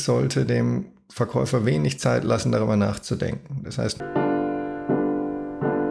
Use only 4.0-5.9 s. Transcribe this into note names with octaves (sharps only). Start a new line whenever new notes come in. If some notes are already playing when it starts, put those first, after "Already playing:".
Already playing: D3 G3 B3 F4
D3 G3 B3 D4 F4
D3 G3 B3 D4 F4
D3 G3 B3 D4 F4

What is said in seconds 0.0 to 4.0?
sollte dem Verkäufer wenig Zeit lassen, darüber nachzudenken. Das heißt,